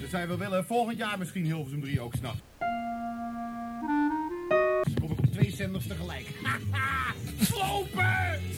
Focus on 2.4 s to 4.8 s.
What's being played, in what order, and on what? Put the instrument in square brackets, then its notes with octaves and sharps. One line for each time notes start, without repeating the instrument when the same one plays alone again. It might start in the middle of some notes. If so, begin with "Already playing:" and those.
[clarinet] A#3 [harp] F5
[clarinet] D#4
D4
D#4
F4
[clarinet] F#4 [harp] D#5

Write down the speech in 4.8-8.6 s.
Dan kom ik op twee zenders tegelijk. Slopen!